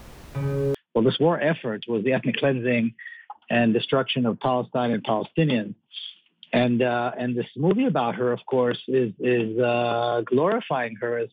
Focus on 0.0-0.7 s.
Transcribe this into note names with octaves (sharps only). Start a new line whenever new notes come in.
C#3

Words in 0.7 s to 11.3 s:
Well, this war effort was the ethnic cleansing and destruction of Palestine and Palestinians. And uh, and this movie about her, of course, is is uh, glorifying her as